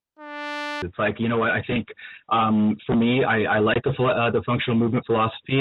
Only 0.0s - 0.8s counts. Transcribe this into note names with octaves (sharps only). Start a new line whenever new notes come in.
D4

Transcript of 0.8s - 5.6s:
It's like you know what I think. Um, for me, I, I like the uh, the functional movement philosophy,